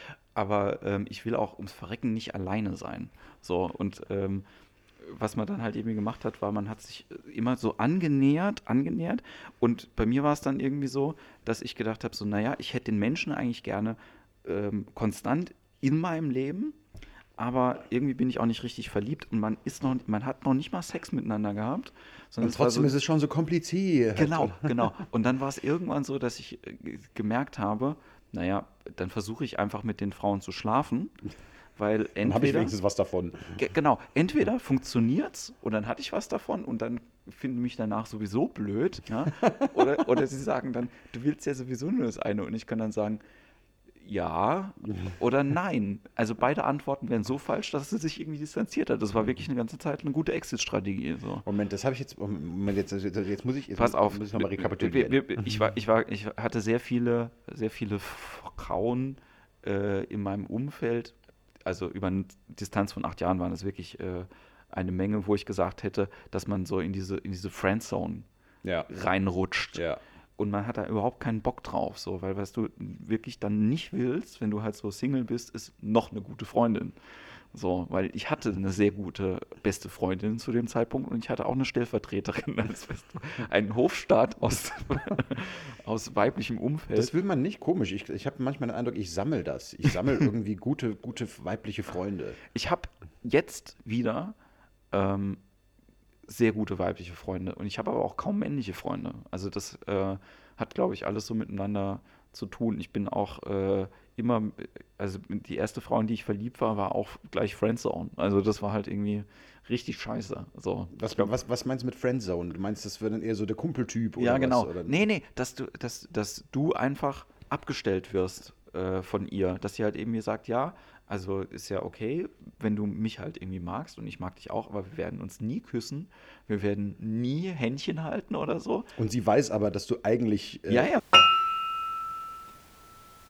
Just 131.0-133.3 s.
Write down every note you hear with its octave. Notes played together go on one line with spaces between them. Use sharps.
E6 D#7 F7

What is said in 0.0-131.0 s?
Aber ähm, ich will auch ums Verrecken nicht alleine sein. So, und ähm, was man dann halt irgendwie gemacht hat, war, man hat sich immer so angenähert, angenähert. Und bei mir war es dann irgendwie so, dass ich gedacht habe, so, naja, ich hätte den Menschen eigentlich gerne ähm, konstant in meinem Leben, aber irgendwie bin ich auch nicht richtig verliebt und man ist noch, man hat noch nicht mal Sex miteinander gehabt. Und trotzdem so, ist es schon so kompliziert. Genau, genau. Und dann war es irgendwann so, dass ich äh, gemerkt habe, naja, dann versuche ich einfach mit den Frauen zu schlafen. Weil entweder. habe ich wenigstens was davon. Genau, entweder funktioniert es und dann hatte ich was davon und dann finden mich danach sowieso blöd. Ja? Oder, oder sie sagen dann, du willst ja sowieso nur das eine und ich kann dann sagen, ja oder nein. Also beide Antworten wären so falsch, dass sie sich irgendwie distanziert hat. Das war wirklich eine ganze Zeit eine gute Exit-Strategie. So. Moment, das habe ich jetzt. Moment, jetzt, jetzt muss ich. Jetzt Pass auf. Muss ich nochmal rekapitulieren. Ich, war, ich, war, ich hatte sehr viele, sehr viele Frauen äh, in meinem Umfeld, also über eine Distanz von acht Jahren waren das wirklich äh, eine Menge, wo ich gesagt hätte, dass man so in diese, in diese Friendzone ja. reinrutscht. Ja. Und man hat da überhaupt keinen Bock drauf, so, weil was du wirklich dann nicht willst, wenn du halt so Single bist, ist noch eine gute Freundin. So, weil ich hatte eine sehr gute beste Freundin zu dem Zeitpunkt und ich hatte auch eine Stellvertreterin als einen Hofstaat aus, aus weiblichem Umfeld. Das will man nicht komisch. Ich, ich habe manchmal den Eindruck, ich sammle das. Ich sammle irgendwie gute, gute weibliche Freunde. Ich habe jetzt wieder ähm, sehr gute weibliche Freunde und ich habe aber auch kaum männliche Freunde. Also das äh, hat, glaube ich, alles so miteinander zu tun. Ich bin auch äh, immer, also die erste Frau, in die ich verliebt war, war auch gleich Friendzone. Also das war halt irgendwie richtig scheiße. So, was, glaub, was, was meinst du mit Friendzone? Du meinst, das wäre dann eher so der Kumpeltyp oder Ja, genau. Was, oder? Nee, nee, dass du, dass, dass du einfach abgestellt wirst äh, von ihr. Dass sie halt eben mir sagt, ja, also ist ja okay, wenn du mich halt irgendwie magst und ich mag dich auch, aber wir werden uns nie küssen, wir werden nie Händchen halten oder so. Und sie weiß aber, dass du eigentlich äh, ja, ja.